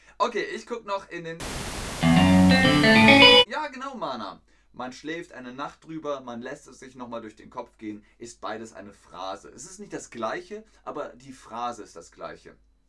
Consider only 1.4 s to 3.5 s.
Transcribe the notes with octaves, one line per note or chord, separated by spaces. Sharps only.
E2
F#2
C4
D3
A3
A2
C#4
B4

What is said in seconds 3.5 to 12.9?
Ja, genau, Mana. Man schläft eine Nacht drüber, man lässt es sich nochmal durch den Kopf gehen, ist beides eine Phrase. Es ist nicht das gleiche, aber die Phrase ist das gleiche.